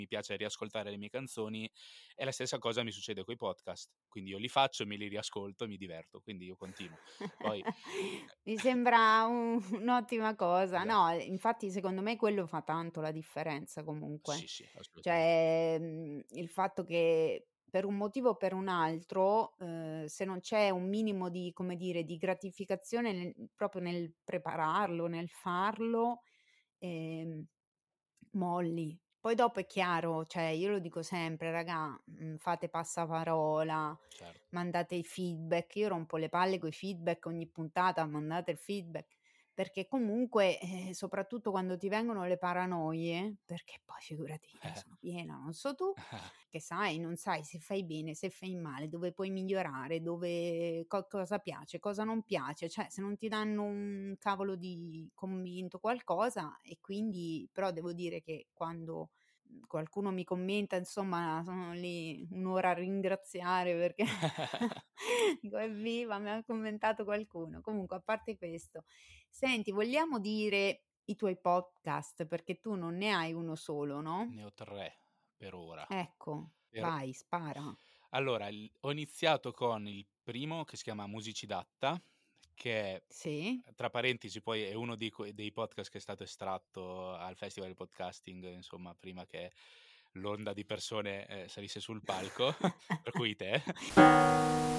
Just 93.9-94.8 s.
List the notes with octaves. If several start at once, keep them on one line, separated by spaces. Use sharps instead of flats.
D#3 B3 C#5